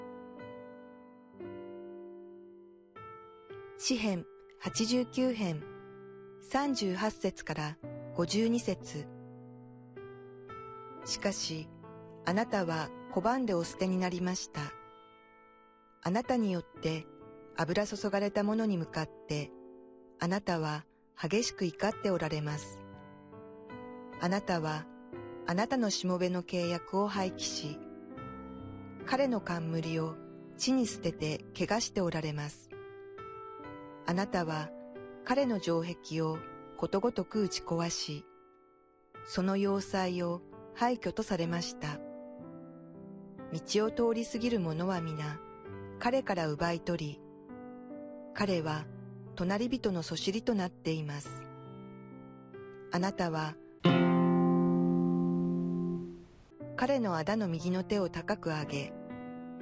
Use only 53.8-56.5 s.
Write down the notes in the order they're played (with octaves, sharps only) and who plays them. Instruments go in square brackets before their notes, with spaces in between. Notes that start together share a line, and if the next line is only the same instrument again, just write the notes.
[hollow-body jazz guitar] C3 F3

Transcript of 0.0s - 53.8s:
詩編 89編 38節から 52節。しかし、あなたは拒んでお捨てになりました。あなたによって油注がれたものに向かって、あなたは激しく怒っておられます。あなたはあなたのしもべの契約を廃棄し、彼の冠を地に捨てて怪我しておられます。あなたは彼の城壁をことごとく打ち壊し、その要塞を廃墟とされました。道を通り過ぎる者は皆、彼から奪い取り、彼は隣人のそしりとなっています。あなたは